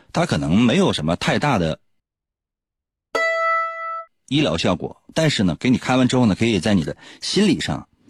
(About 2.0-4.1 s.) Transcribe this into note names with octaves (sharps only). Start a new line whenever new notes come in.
E5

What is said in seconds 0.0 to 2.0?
他可能没有什么太大的